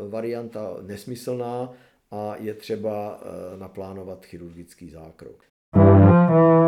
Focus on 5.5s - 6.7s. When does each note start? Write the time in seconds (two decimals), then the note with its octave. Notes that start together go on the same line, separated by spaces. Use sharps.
5.75 G2 E3
6.03 F3
6.32 E3